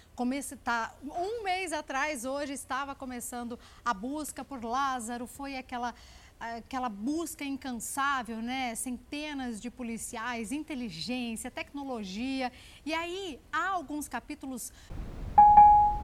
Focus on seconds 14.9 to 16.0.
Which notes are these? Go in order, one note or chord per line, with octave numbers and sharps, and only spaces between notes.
G#5
G#5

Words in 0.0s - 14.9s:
comece, tá, um mês atrás, hoje estava começando a busca por Lázaro. Foi aquela aquela busca incansável, né? Centenas de policiais, inteligência, tecnologia. E aí há alguns capítulos